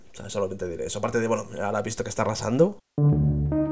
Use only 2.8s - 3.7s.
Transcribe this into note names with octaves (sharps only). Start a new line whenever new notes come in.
D3
D2
D#4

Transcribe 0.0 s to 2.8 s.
O sea, solamente diré eso. Aparte de, bueno, ahora has visto que está arrasando.